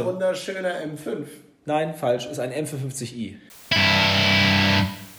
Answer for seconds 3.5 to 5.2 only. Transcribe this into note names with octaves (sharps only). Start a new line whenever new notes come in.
G2 E4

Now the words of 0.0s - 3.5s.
wunder- Wunderschöner M5. nein, falsch, ist ein M55i.